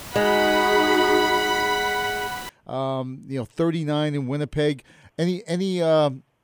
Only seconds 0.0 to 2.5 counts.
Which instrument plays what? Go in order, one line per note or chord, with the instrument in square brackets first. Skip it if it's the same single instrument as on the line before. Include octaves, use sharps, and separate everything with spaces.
[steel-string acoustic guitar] G#3 [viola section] D#4 F#4 G#4 [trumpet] F#5 [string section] B5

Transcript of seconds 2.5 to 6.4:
um, you know, 39 in Winnipeg. Any, any, um,